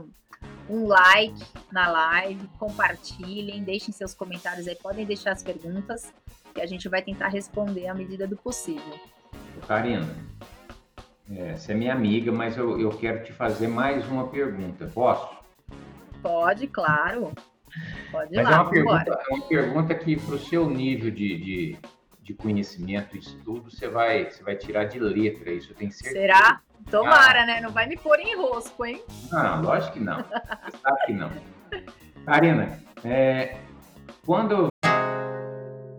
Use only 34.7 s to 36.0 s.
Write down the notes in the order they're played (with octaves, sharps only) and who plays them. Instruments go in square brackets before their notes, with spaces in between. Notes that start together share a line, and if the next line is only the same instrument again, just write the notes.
[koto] C3 G#3 C4 F#4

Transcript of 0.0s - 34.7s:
um, um like na live, compartilhem, deixem seus comentários aí, podem deixar as perguntas que a gente vai tentar responder à medida do possível. Karina, é, você é minha amiga, mas eu, eu quero te fazer mais uma pergunta. Posso? Pode, claro. Pode ir mas lá, é uma pergunta, é uma pergunta que, para o seu nível de, de, de conhecimento e estudo, você vai, você vai tirar de letra, isso eu tenho certeza. Será? Tomara, ah. né? Não vai me pôr em rosco, hein? Não, lógico que não. Você sabe que não. Karina, é, quando eu